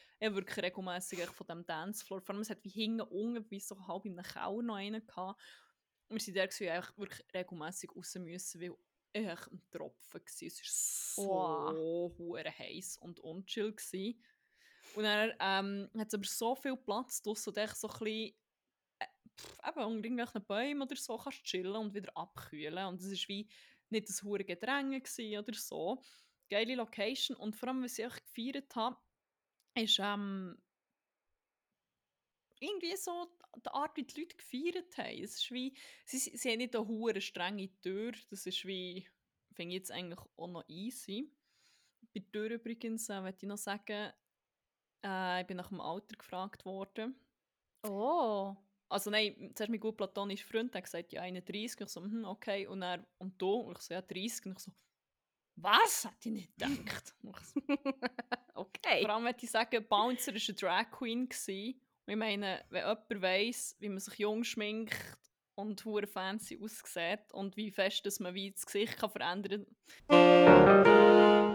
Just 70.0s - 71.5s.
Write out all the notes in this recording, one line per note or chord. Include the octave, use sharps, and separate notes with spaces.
F3 D4
D2 F#3 A#4
G3 D#5
G#3 F4 A#4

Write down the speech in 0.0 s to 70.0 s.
ich habe wirklich regelmässig von dem Dancefloor, vor allem es hat wie hinten unten, wie so halb in einem Keller noch einen gehabt. Und wir sind da gewesen, eigentlich wirklich regelmässig raus müssen, weil echt ein Tropfen war. Es war so hure heiß und unchill gewesen. Und dann ähm, hat es aber so viel Platz draussen, dass ich so ein bisschen äh, pff, unter irgendwelchen Bäumen oder so kannst chillen und wieder abkühlen. Und es war wie nicht das hure Gedränge oder so. Geile Location. Und vor allem, was ich gefeiert habe, ist ähm, irgendwie so die Art, wie die Leute gefeiert haben. Es ist wie, sie, sie haben nicht eine hure strenge Tür. Das ist wie, finde ich jetzt eigentlich auch noch easy. Bei der Tür übrigens, äh, ich noch sagen, äh, ich bin nach dem Alter gefragt worden. Oh. Also nein, zuerst mein gut platonischer Freund hat gesagt, ja 31. Ich so, hm, okay. Und, er, und du? Und ich so, ja 30. Und ich so, was? Hätte ich nicht gedacht. So, Okay. Vor allem, möchte ich sagen, Bouncer war eine Drag Queen. Gewesen. Und ich meine, wenn jemand weiss, wie man sich jung schminkt und hure fancy aussieht und wie fest dass man wie das Gesicht kann verändern kann,